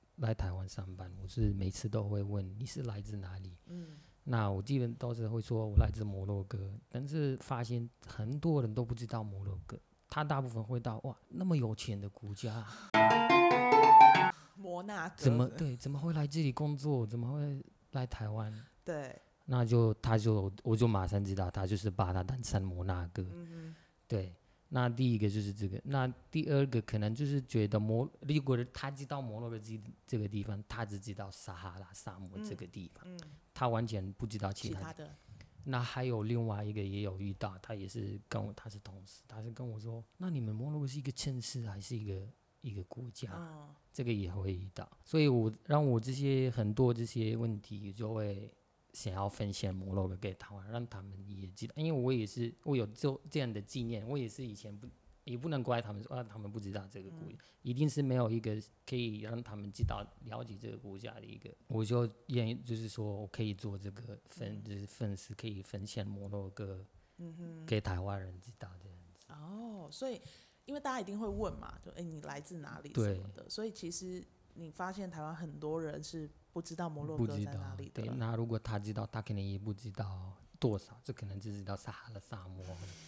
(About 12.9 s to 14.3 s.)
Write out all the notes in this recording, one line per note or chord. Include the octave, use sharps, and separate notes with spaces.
A2
A#3
F4
B3
A4
A5
G5
F#3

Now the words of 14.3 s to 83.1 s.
摩纳哥怎么对？怎么会来这里工作？怎么会来台湾？对，那就他就我就马上知道，他就是把他当成摩纳哥。嗯哼对，那第一个就是这个，那第二个可能就是觉得摩，如果他知道摩洛哥这这个地方，他只知道撒哈拉沙漠这个地方，嗯嗯、他完全不知道其他的。那还有另外一个也有遇到，他也是跟我，他是同事，他是跟我说，那你们摩洛哥是一个城市还是一个一个国家？哦、这个也会遇到，所以我让我这些很多这些问题就会想要分享摩洛哥给他们，让他们也知道，因为我也是我有这这样的纪念，我也是以前不。也不能怪他们说啊，他们不知道这个国家，嗯、一定是没有一个可以让他们知道了解这个国家的一个。我就愿意，就是说我可以做这个分，嗯、就是粉丝可以分享摩洛哥，嗯哼，给台湾人知道这样子。哦，所以因为大家一定会问嘛，就哎，你来自哪里什么的，所以其实你发现台湾很多人是不知道摩洛哥在哪里的。对，那如果他知道，他肯定也不知道多少，这可能只知道撒哈拉沙漠，